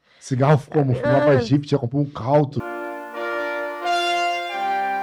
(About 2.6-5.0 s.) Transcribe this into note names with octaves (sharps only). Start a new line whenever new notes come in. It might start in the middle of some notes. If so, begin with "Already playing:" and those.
Already playing: A#3 D4 F4
D4 F4 A#4 D5
F4 C5 F5
G3 C4 G4 D5 G5